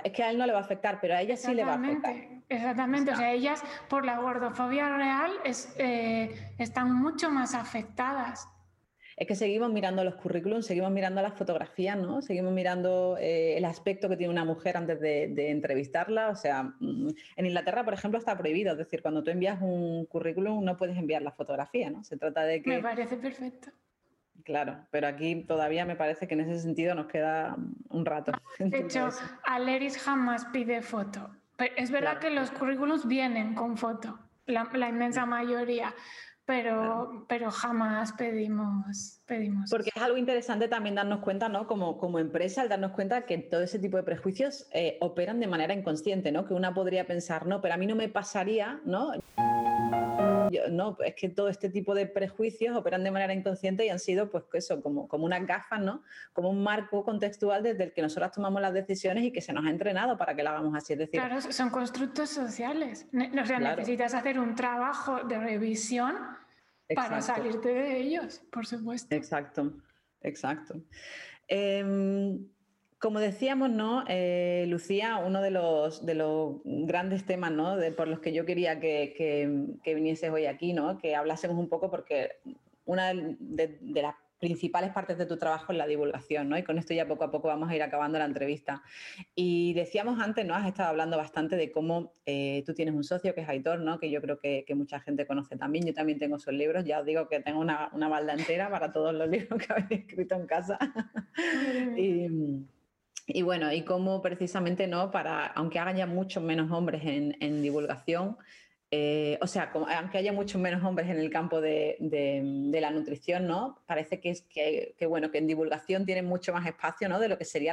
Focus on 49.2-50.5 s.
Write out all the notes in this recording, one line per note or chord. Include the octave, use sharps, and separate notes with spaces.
A#2 G#5
G#5
A#2
F5
G3 D#5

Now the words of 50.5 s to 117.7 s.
Yo, no, es que todo este tipo de prejuicios operan de manera inconsciente y han sido, pues, eso, como, como unas gafas, ¿no? Como un marco contextual desde el que nosotras tomamos las decisiones y que se nos ha entrenado para que la hagamos así. Es decir, claro, son constructos sociales. O sea, necesitas hacer un trabajo de revisión para salirte de ellos, por supuesto. Exacto, exacto. Em, como decíamos, ¿no? Eh, Lucía, uno de los, de los grandes temas ¿no? de, por los que yo quería que, que, vinieses hoy aquí, ¿no? que hablásemos un poco, porque una de, de las principales partes de tu trabajo en la divulgación, ¿no? Y con esto ya poco a poco vamos a ir acabando la entrevista. Y decíamos antes, ¿no? Has estado hablando bastante de cómo eh, tú tienes un socio que es Aitor, ¿no? Que yo creo que, mucha gente conoce también. Yo también tengo sus libros. Ya os digo que tengo una, una balda entera para todos los libros que habéis escrito en casa. y, bueno, y cómo precisamente, ¿no? Para, aunque hagan ya muchos menos hombres en, en divulgación, eh, o sea, aunque haya muchos menos hombres en el campo de, la nutrición, ¿no? Parece que es que, bueno, que en divulgación tienen mucho más espacio, ¿no? De lo que sería